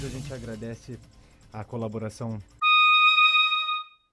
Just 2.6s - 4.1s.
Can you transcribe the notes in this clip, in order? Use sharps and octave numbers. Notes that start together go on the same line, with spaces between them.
D#6